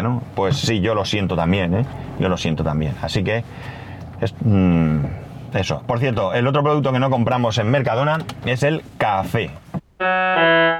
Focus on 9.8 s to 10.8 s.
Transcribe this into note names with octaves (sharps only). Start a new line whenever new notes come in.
F#3
E3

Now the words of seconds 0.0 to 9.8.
¿no? Pues sí, yo lo siento también, ¿eh? Yo lo siento también. Así que... Mm, eso. Por cierto, el otro producto que no compramos en Mercadona es el café.